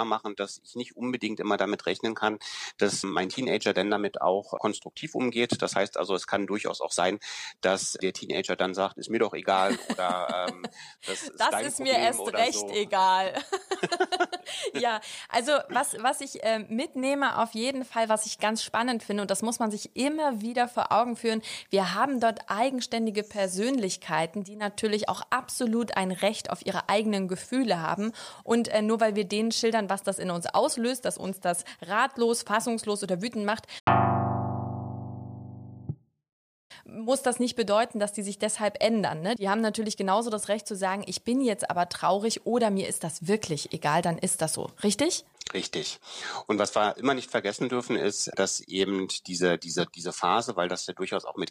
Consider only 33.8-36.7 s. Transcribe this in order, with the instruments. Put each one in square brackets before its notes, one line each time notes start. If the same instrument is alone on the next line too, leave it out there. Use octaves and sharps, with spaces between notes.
[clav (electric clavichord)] G2 B2 F3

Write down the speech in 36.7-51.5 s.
muss das nicht bedeuten, dass die sich deshalb ändern. Ne? Die haben natürlich genauso das Recht zu sagen, ich bin jetzt aber traurig oder mir ist das wirklich egal, dann ist das so. Richtig? Richtig. Und was wir immer nicht vergessen dürfen, ist, dass eben diese, diese, diese Phase, weil das ja durchaus auch mit